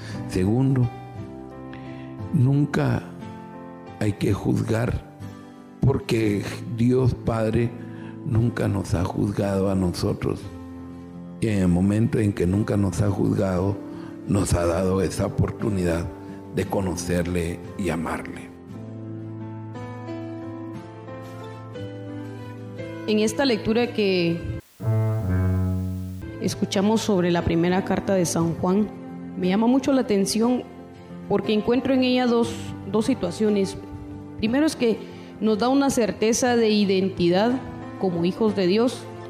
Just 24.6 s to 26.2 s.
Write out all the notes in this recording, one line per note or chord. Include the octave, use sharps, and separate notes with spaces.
A2
F#2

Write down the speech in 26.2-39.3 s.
escuchamos sobre la primera carta de San Juan, me llama mucho la atención porque encuentro en ella dos, dos situaciones. Primero es que nos da una certeza de identidad como hijos de Dios,